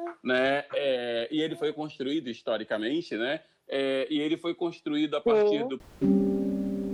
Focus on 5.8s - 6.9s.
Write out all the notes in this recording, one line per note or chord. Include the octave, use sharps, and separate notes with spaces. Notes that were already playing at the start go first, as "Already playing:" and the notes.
G3 A#3 C4 C#4 G4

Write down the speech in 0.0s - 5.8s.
né? É, e ele foi construído historicamente, né? É, e ele foi construído a partir sim, do sim.